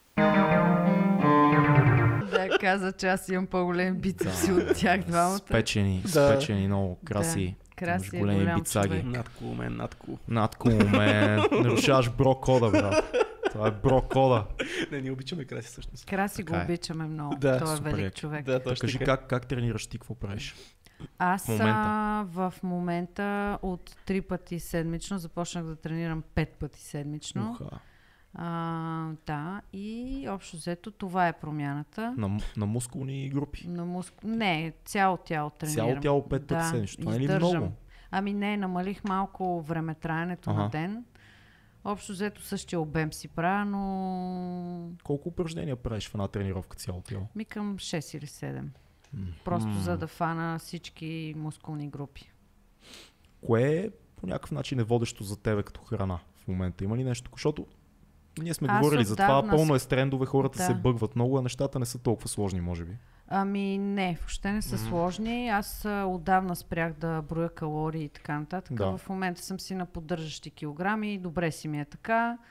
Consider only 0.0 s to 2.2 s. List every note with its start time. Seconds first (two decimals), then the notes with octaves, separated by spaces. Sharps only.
0.17 D#3 G#3
0.34 G3
0.51 F3
0.85 G3
1.19 D3
1.52 D#3
1.64 D3
1.75 C3
1.86 A#2
1.97 A#2